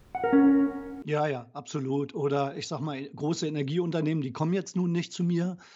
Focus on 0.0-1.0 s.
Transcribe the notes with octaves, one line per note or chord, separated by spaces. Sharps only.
F#5
A#4
C#4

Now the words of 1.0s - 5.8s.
Ja, ja, absolut. Oder ich sag mal, große Energieunternehmen, die kommen jetzt nun nicht zu mir,